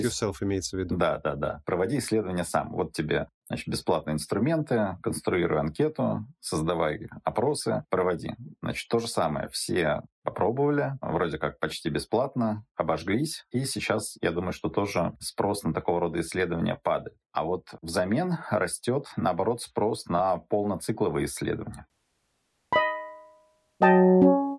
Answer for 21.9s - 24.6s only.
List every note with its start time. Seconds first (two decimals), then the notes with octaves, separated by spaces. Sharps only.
22.73 D#5 B5
23.82 F#3 D#5 G5 A5
24.22 C#4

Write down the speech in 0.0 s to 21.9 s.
Do it yourself имеется в виду. Да, да, да. Проводи исследования сам. Вот тебе значит, бесплатные инструменты, конструируй анкету, создавай опросы, проводи. Значит, то же самое. Все попробовали, вроде как почти бесплатно, обожглись, и сейчас, я думаю, что тоже спрос на такого рода исследования падает. А вот взамен растет, наоборот, спрос на полноцикловые исследования.